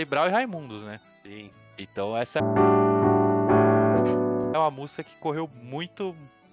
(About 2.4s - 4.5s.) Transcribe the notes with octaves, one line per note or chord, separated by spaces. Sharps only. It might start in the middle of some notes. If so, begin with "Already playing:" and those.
Already playing: A2 G3 D4
A2 G3 D4 F#4
A2 G3 D4 F#4
A2 G3 D4 F#4
F#3 B3 D4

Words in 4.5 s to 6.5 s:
é uma música que correu muito,